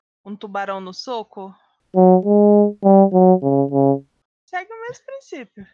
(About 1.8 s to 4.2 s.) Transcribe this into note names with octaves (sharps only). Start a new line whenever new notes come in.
F#3
G#3
G3
F#3
C#3
C#3